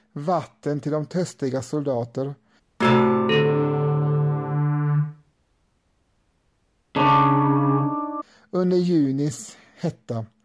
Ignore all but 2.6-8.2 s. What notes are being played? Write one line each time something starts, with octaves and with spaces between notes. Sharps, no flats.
A2 C3 A3 F#4 A5
D3 A4
C#3 D4 D#4 C#5